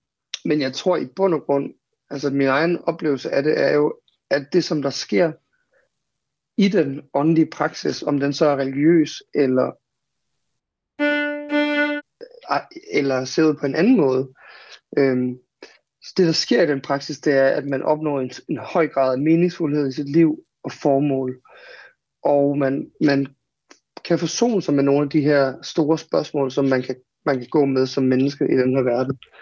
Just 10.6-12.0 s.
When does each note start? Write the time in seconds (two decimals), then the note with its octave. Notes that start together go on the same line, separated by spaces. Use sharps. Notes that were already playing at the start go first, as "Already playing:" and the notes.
11.00 D4
11.50 D4